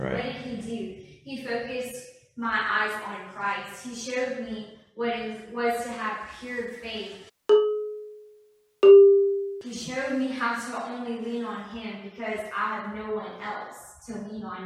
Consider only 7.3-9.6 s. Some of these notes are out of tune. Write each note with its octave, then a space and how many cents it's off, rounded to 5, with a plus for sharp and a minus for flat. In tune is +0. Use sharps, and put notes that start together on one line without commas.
G#4 +30
G4 +20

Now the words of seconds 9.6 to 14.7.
He showed me how to only lean on him because I have no one else to lean on.